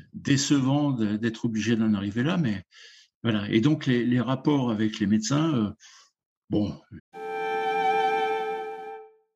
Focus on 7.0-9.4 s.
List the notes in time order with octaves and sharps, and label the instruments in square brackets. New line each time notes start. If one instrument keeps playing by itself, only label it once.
[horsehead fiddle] A4 G5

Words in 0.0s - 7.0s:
décevant d'être obligé d'en arriver là, mais voilà. Et donc les, rapports avec les médecins, euh, bon,